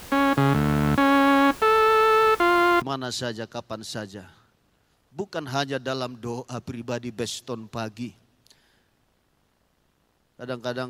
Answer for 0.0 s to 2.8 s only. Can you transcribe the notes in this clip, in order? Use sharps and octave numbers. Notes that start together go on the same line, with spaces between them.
C#4
C#3
D2
C#4
A4
F4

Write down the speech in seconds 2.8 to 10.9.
mana saja, kapan saja. Bukan hanya dalam doa pribadi beston pagi. Kadang-kadang